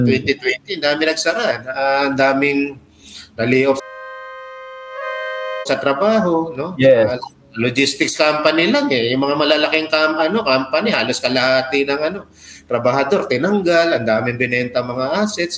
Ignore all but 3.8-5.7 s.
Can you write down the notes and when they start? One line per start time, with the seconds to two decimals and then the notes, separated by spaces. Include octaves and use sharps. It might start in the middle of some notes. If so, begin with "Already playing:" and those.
Already playing: C5 D#5
4.96 C#5
5.00 C5 D#5